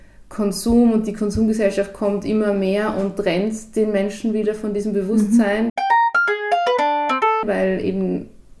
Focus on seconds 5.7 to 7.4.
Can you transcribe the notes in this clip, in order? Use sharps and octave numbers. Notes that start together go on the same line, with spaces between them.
G5
A#5
F6
G#4
F5
B4
D4
C4
A4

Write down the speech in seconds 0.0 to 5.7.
Konsum und die Konsumgesellschaft kommt immer mehr und trennt den Menschen wieder von diesem Bewusstsein,